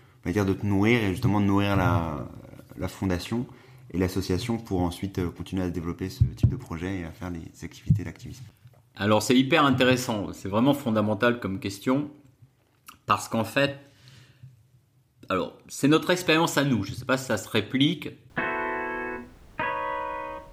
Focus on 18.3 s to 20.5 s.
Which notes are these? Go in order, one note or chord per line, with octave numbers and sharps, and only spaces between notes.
B3 E4 F#4 A4 C5
D#4 B4 C#5